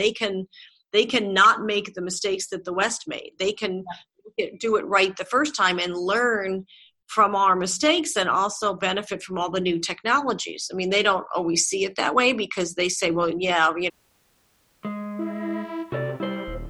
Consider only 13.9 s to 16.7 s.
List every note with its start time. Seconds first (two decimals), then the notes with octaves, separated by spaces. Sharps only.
14.85 G#3
15.19 E4
15.92 C3 F#4 A4 D5
16.20 G3 E4 C5
16.47 D#1